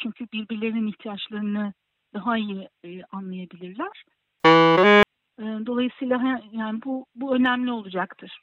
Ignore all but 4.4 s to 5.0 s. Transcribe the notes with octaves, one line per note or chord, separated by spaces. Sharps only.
E3
F#3
G#3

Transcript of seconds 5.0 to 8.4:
E, dolayısıyla yani bu, bu önemli olacaktır.